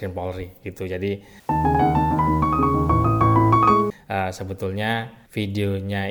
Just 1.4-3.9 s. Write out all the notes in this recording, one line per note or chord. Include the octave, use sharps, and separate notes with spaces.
D#2 A5
C#3 G#5
G#5
D#2 F#5
D#2 A5
D#2
B5
D#2
D#2 C#6
D#6
C#3 C#6
D#2
A1 C#6
A1 D#6
A1 C#6
A2 B5
A2 C#6
D#6
G#3 C#6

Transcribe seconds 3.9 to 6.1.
uh, sebetulnya videonya